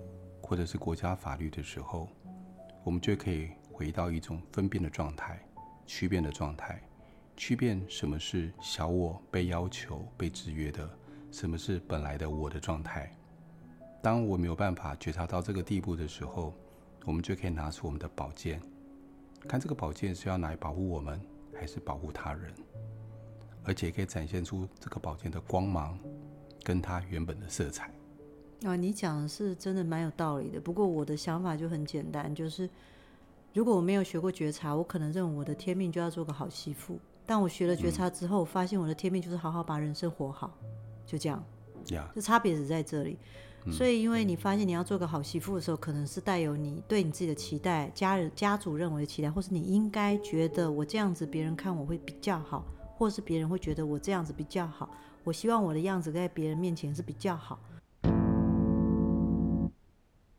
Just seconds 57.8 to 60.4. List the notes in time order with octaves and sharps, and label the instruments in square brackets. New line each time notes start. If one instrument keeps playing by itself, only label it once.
[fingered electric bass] A1 F2 A2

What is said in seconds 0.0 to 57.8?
或者是国家法律的时候，我们就可以回到一种分辨的状态、区辨的状态，区辨什么是小我被要求、被制约的，什么是本来的我的状态。当我没有办法觉察到这个地步的时候，我们就可以拿出我们的宝剑，看这个宝剑是要来保护我们，还是保护他人。而且可以展现出这个宝剑的光芒，跟它原本的色彩。啊，你讲的是真的蛮有道理的。不过我的想法就很简单，就是如果我没有学过觉察，我可能认为我的天命就要做个好媳妇。但我学了觉察之后，发现我的天命就是好好把人生活好，就这样。呀，就差别只在这里。所以，因为你发现你要做个好媳妇的时候，可能是带有你对你自己的期待、家人、家族认为的期待，或是你应该觉得我这样子别人看我会比较好。或是别人会觉得我这样子比较好，我希望我的样子在别人面前是比较好。